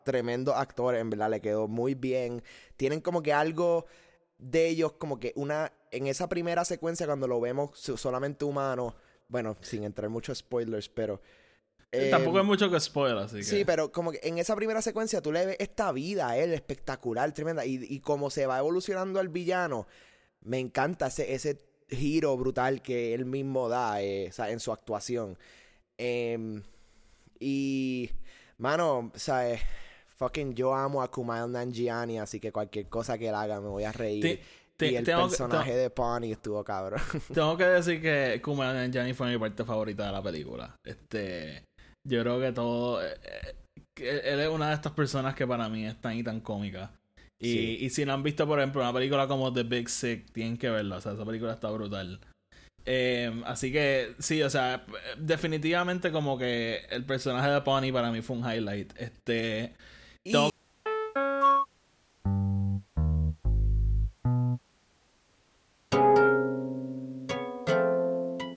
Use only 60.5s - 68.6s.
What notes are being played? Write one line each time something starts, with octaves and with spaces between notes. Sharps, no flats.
A4
C#4
C#6
G2
D#2
G#1
B2
C3 G#3 B3 C#4
A#4
B3 C#5
F3 A3 C4 C5
B5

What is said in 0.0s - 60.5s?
tremendos actores, en verdad, le quedó muy bien. Tienen como que algo de ellos, como que una, en esa primera secuencia cuando lo vemos so- solamente humano, bueno, sin entrar en muchos spoilers, pero... eh, Tampoco hay mucho que spoiler, así que. Sí, pero como que en esa primera secuencia tú le ves esta vida a él espectacular, tremenda. Y, y cómo se va evolucionando el villano, me encanta ese, ese giro brutal que él mismo da eh, o sea, en su actuación. Em, y, mano, sea, eh, fucking yo amo a Kumail Nanjiani, así que cualquier cosa que él haga me voy a reír. Te- te- y el tengo que- personaje tengo- de Pony estuvo cabrón. Tengo que decir que Kumail Nanjiani fue mi parte favorita de la película. Este, yo creo que todo, eh, eh, él es una de estas personas que para mí es tan y tan cómica. Y, Sí. y si no han visto, por ejemplo, una película como The Big Sick, tienen que verla. O sea, esa película está brutal. Eh, así que sí, o sea, definitivamente como que el personaje de Pony para mí fue un highlight. Este, tengo